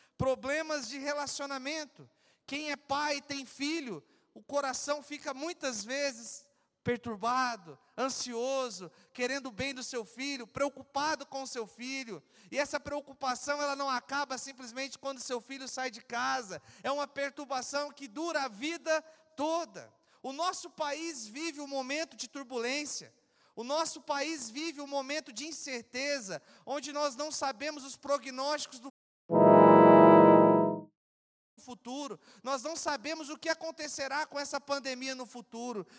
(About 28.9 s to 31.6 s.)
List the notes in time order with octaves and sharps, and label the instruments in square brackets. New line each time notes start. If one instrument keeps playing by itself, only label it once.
[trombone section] A#2 E3 F#3 G#3 D#4 E4